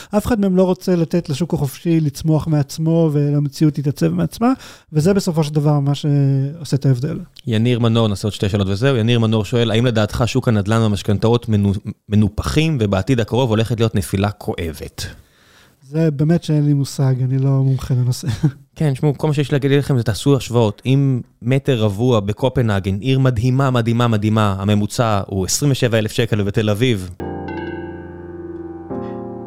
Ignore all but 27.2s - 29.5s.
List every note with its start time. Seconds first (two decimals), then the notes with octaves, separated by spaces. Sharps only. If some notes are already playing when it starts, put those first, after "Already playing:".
Already playing: F2 D3 G3 A#3 F4
27.48 E4
27.57 F4
27.67 E4
28.90 A#2 G3 C4